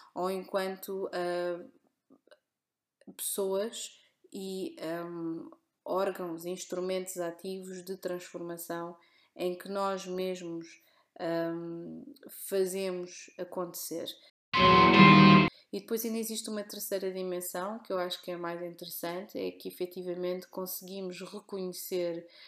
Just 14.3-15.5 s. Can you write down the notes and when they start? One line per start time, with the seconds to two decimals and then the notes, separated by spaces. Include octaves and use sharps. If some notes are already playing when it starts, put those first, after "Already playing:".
14.54 E2 A#2 F#3 B3 C6
14.94 D#3 G3 F4 C5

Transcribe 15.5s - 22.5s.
E depois ainda existe uma terceira dimensão que eu acho que é mais interessante, é que efetivamente conseguimos reconhecer